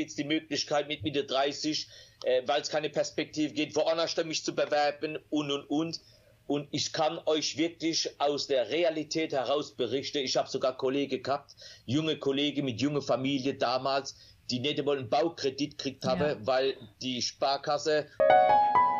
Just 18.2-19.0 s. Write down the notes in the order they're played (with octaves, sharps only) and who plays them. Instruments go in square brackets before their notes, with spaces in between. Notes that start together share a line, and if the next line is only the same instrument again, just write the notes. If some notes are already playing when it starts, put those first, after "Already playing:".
Already playing: [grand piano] C#5 D#5
F#5
G#5
B5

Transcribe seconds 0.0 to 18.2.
jetzt die Möglichkeit mit Mitte 30, äh, weil es keine Perspektive geht, woanders mich zu bewerben und und und. Und ich kann euch wirklich aus der Realität heraus berichten. Ich habe sogar Kollegen gehabt, junge Kollegen mit junger Familie damals, die nicht einmal einen Baukredit gekriegt haben, ja. weil die Sparkasse